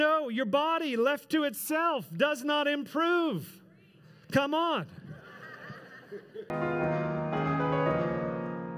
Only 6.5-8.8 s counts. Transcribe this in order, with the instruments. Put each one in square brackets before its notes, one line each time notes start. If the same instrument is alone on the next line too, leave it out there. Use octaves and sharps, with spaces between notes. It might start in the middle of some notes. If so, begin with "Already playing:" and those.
Already playing: [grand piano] D#3 G#3 B3 D#4 F4
F4
D#3 F#3 A#3 D#4
D#3 G#3 C#4 G#4
G#4
B4
C#5
C#3 F3 A#3 D#5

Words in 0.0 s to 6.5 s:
know your body left to itself does not improve? Come on.